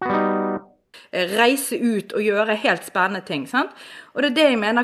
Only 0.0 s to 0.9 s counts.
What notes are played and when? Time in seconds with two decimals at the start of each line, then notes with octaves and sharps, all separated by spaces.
0.01 F#4
0.05 B3
0.09 G3
0.13 D#4